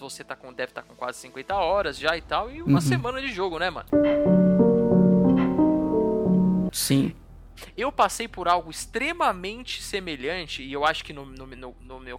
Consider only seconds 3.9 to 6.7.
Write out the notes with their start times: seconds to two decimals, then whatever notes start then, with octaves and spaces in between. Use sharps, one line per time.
3.93 D4
4.26 F#3
4.59 A#3
4.91 F#3
5.24 C4
5.58 D#4
5.92 A3
6.25 F#3